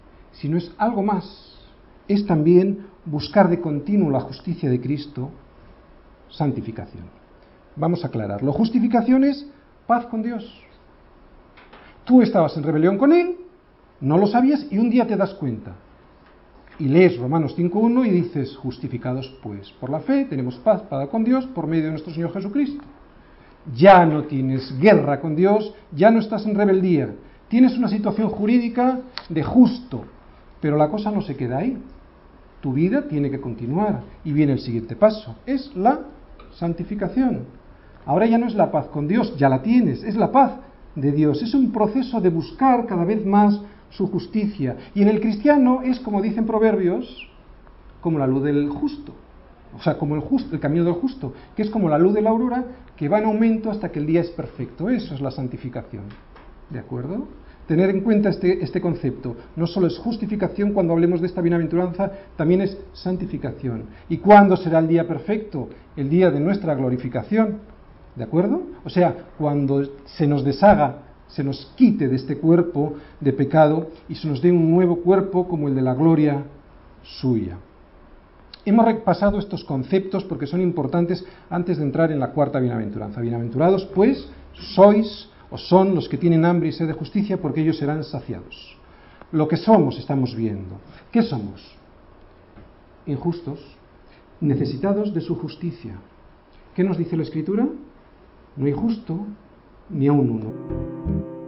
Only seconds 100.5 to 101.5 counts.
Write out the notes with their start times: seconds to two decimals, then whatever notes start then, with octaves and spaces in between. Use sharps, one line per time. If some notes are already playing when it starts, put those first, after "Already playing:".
Already playing: C3 D#3 E3 F#3
100.70 E1 C3 E3
101.05 D#2 D#3 G3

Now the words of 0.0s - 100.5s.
sino es algo más, es también buscar de continuo la justicia de Cristo santificación. Vamos a aclararlo. Justificación es paz con Dios. Tú estabas en rebelión con Él, no lo sabías y un día te das cuenta. Y lees Romanos 5.1 y dices, justificados pues por la fe, tenemos paz para con Dios por medio de nuestro Señor Jesucristo. Ya no tienes guerra con Dios, ya no estás en rebeldía. Tienes una situación jurídica de justo, pero la cosa no se queda ahí. Tu vida tiene que continuar y viene el siguiente paso, es la santificación. Ahora ya no es la paz con Dios, ya la tienes, es la paz de Dios. Es un proceso de buscar cada vez más su justicia. Y en el cristiano es, como dicen proverbios, como la luz del justo. O sea, como el, justo, el camino del justo, que es como la luz de la aurora que va en aumento hasta que el día es perfecto. Eso es la santificación. ¿De acuerdo? tener en cuenta este, este, concepto. No solo es justificación cuando hablemos de esta bienaventuranza, también es santificación. ¿Y cuándo será el día perfecto? El día de nuestra glorificación. ¿De acuerdo? O sea, cuando se nos deshaga, se nos quite de este cuerpo de pecado y se nos dé un nuevo cuerpo como el de la gloria suya. Hemos repasado estos conceptos porque son importantes antes de entrar en la cuarta bienaventuranza. Bienaventurados, pues, sois o son los que tienen hambre y sed de justicia porque ellos serán saciados. Lo que somos estamos viendo. ¿Qué somos? Injustos, necesitados de su justicia. ¿Qué nos dice la Escritura? No hay justo ni a un uno.